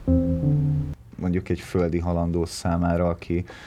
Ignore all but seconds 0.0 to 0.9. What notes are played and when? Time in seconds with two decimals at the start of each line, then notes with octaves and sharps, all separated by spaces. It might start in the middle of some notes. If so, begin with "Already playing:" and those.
0.08 E2 C4
0.43 D3